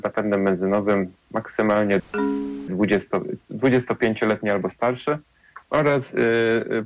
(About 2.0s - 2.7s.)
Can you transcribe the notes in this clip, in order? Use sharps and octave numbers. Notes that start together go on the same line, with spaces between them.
G#3 C#4 G#4